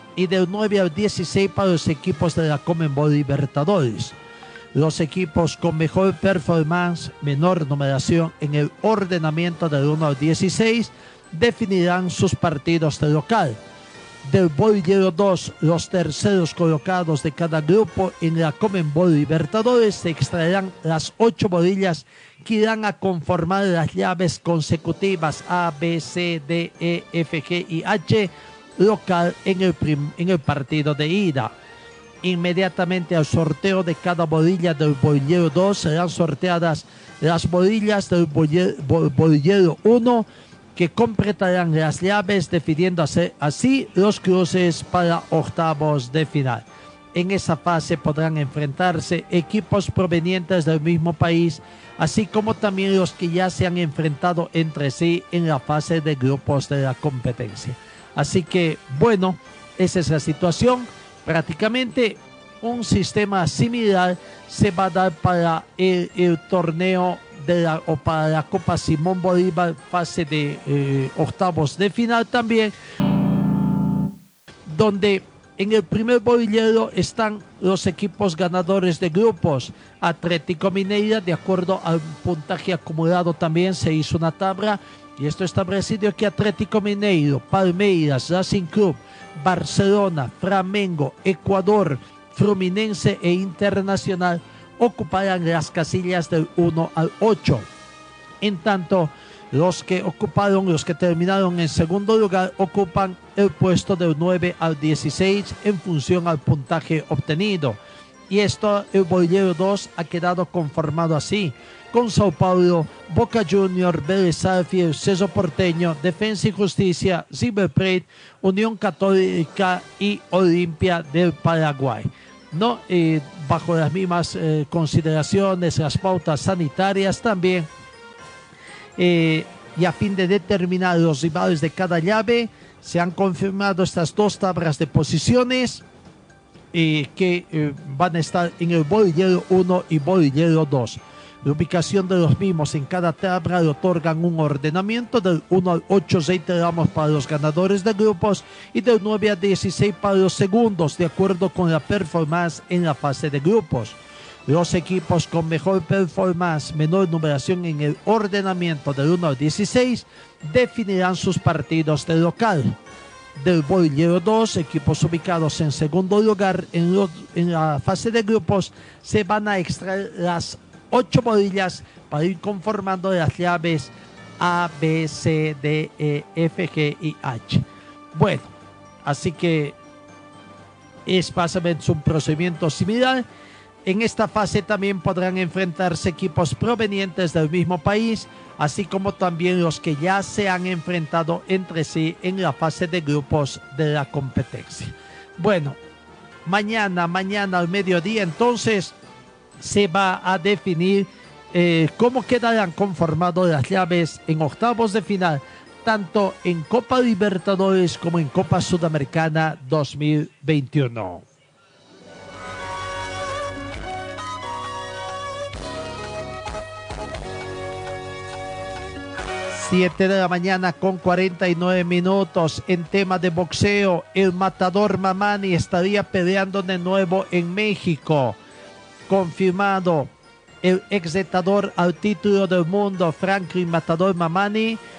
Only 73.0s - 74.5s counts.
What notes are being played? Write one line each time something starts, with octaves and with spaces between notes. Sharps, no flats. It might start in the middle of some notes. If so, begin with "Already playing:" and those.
Already playing: E2 C#3 G3 D4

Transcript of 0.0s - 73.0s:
y del 9 al 16 para los equipos de la Comenbol Libertadores. Los equipos con mejor performance, menor numeración en el ordenamiento del 1 al 16 definirán sus partidos de local. Del bolillero 2, los terceros colocados de cada grupo en la Comenbol Libertadores se extraerán las ocho bolillas que irán a conformar las llaves consecutivas A, B, C, D, E, F, G y H local en el, en el partido de ida. Inmediatamente al sorteo de cada bolilla del bolillero 2 serán sorteadas las bolillas del bolillero 1 que completarán las llaves definiendo así los cruces para octavos de final. En esa fase podrán enfrentarse equipos provenientes del mismo país, así como también los que ya se han enfrentado entre sí en la fase de grupos de la competencia. Así que, bueno, esa es la situación. Prácticamente un sistema similar se va a dar para el, el torneo de la, o para la Copa Simón Bolívar, fase de eh, octavos de final también,